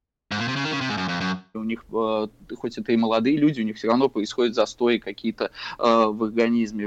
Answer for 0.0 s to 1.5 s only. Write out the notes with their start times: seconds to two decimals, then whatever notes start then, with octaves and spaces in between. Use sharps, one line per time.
0.32 G#2
0.39 A#2
0.48 C3
0.56 C#3
0.64 D#3
0.72 C#3
0.81 C3
0.90 G#2
0.97 F#2
1.08 F2
1.21 F#2